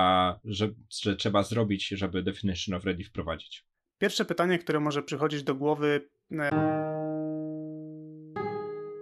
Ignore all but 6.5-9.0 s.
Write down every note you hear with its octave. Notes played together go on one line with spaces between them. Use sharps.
D#3
G#4